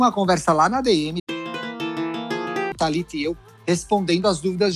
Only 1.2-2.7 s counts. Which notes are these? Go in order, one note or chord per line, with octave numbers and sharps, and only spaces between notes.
E3 C5
A#3
B4
A#3
E3 A4
E3
A#3
F3 G#4
F3
G4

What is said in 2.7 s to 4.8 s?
Thalita e eu, respondendo as dúvidas